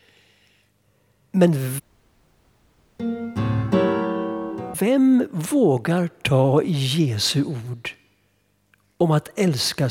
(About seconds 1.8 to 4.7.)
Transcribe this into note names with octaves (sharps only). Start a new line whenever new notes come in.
A#3
D2 A2 C3
F#3 A3 E4 G4 A#4 C#5
B2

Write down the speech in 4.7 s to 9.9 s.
vem vågar ta Jesu ord om att älska